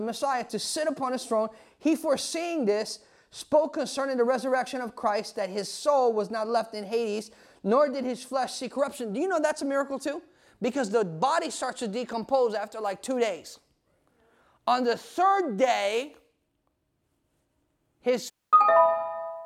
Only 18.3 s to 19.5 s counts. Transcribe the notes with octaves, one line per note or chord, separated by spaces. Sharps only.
D#6
G#5
E5
B5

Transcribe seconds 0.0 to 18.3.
Messiah to sit upon his throne, he foreseeing this spoke concerning the resurrection of Christ that his soul was not left in Hades, nor did his flesh see corruption. Do you know that's a miracle too? Because the body starts to decompose after like two days. On the third day, his